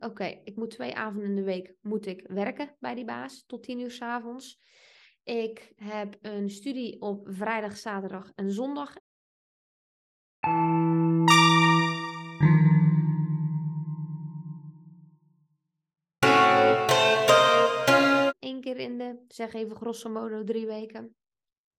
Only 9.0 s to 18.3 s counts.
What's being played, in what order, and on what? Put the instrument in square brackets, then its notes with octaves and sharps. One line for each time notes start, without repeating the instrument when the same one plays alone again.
[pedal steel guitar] E3 A5
[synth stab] A#5 D6
[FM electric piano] D3 D#3 F3
[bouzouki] A2 C4 C#4 F#4
A3 C5
A#3 A#4 C5 D#5
C#4 F4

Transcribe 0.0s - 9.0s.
Oké, ik moet twee avonden in de week moet ik werken bij die baas tot tien uur s avonds. Ik heb een studie op vrijdag, zaterdag en zondag.